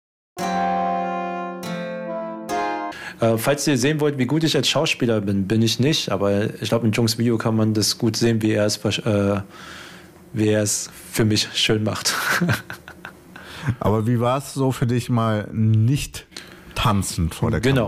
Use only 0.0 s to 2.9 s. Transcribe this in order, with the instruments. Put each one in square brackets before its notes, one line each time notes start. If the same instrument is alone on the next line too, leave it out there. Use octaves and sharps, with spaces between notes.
[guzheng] F#3 C4 G4 [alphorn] F4
[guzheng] F3 A3
[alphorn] E4
[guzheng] D#4 G#4 C5 [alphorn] F4